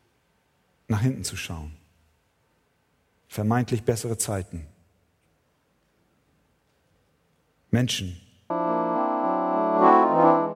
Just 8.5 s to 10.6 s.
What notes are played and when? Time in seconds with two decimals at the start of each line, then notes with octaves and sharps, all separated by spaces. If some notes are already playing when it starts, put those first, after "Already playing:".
Already playing: F3 D4 E4
8.67 A#3
8.94 C4
9.23 F#3
9.52 A3
9.81 C4 E4 F#4
10.02 D#4 F4
10.09 E3
10.17 F4
10.23 D4 E4
10.37 G#3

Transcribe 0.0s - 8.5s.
nach hinten zu schauen. Vermeintlich bessere Zeiten. Menschen,